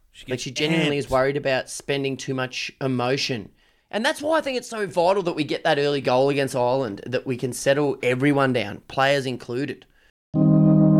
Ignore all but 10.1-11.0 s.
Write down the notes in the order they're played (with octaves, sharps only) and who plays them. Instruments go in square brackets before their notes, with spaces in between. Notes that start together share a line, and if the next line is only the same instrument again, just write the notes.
[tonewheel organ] D#3 G3 C4 D#4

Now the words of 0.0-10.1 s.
She Like she genuinely amped. is worried about spending too much emotion. And that's why I think it's so vital that we get that early goal against Ireland, that we can settle everyone down, players included.